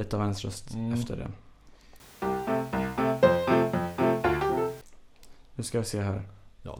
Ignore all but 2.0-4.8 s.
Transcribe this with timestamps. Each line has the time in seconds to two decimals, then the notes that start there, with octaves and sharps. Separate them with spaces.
2.22 C2 G4
2.47 C3 A3
2.73 C2
2.98 C3 A3
3.23 F2 C5
3.47 C3 F3 A3
3.74 F2
3.98 C3 F3 A3
4.24 D2 F4
4.41 G4
4.49 C3 F3
4.57 A4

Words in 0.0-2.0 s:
lite av hennes röst Mm. efter det.